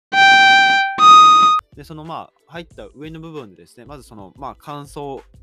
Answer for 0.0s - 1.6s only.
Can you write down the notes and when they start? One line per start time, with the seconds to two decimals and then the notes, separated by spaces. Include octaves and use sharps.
0.15 G5
1.01 D#6